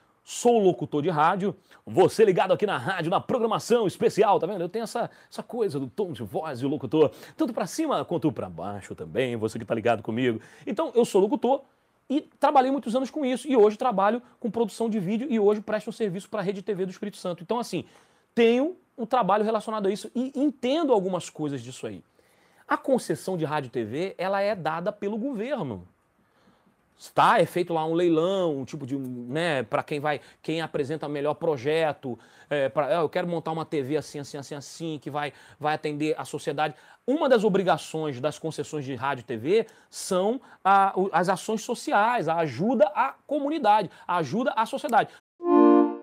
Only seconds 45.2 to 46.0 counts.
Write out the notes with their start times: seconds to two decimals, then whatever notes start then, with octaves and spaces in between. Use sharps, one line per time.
45.42 F4
45.47 D4
45.52 A#3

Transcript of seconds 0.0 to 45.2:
sou locutor de rádio, você ligado aqui na rádio, na programação especial, tá vendo? Eu tenho essa, essa coisa do tom de voz e o locutor, tanto para cima quanto para baixo também, você que tá ligado comigo. Então, eu sou locutor e trabalhei muitos anos com isso, e hoje trabalho com produção de vídeo e hoje presto um serviço para a Rede TV do Espírito Santo. Então, assim, tenho um trabalho relacionado a isso e entendo algumas coisas disso aí. A concessão de rádio e TV, ela é dada pelo governo. Tá, é feito lá um leilão, um tipo de, né, para quem vai, quem apresenta melhor projeto, é, pra, eu quero montar uma TV assim, assim, assim, assim, que vai, vai atender a sociedade. Uma das obrigações das concessões de rádio e TV são a, as ações sociais, a ajuda à comunidade, a ajuda à sociedade.